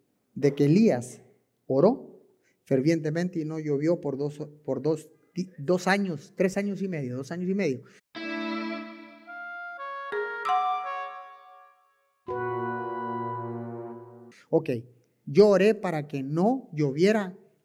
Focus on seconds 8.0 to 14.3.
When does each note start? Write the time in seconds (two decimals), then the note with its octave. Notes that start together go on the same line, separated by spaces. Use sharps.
8.16 A3 D4 E4 E5
9.28 F5
9.79 C#5
10.12 G#4 A#4
10.45 F#5 C6 D6 E6
10.85 C#5
12.28 A#2 F#4 B4 B5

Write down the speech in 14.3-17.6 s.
Ok, yo oré para que no lloviera